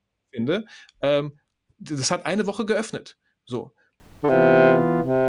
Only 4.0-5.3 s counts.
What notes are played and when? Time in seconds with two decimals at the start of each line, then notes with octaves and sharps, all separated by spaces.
4.23 D3
4.29 C3 E3 B3 F4
5.00 C3